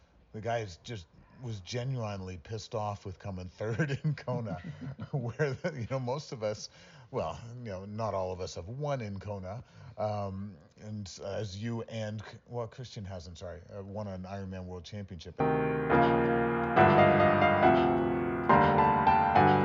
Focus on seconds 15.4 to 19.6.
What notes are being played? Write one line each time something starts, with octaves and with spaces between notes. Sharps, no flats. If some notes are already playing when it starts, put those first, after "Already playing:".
Already playing: D2 C3 D#3 G5
D#2 C#3 F3 A#3
G#1 G2 D3 F3 E5 F#5
D#5 F5
D#5 F5
D#5 F5
D2 C3 F3 E5 F#5
F1 D#2 D3 G3 A#5 C6
A5 B5
G5 A5
G2 D3 F#3 F#5 G#5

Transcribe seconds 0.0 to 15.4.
the guy is just was genuinely pissed off with coming third in Kona, where the, you know most of us, well, you know, not all of us have won in Kona, um, and as you and well, Kristian hasn't, sorry, uh, won an Ironman World Championship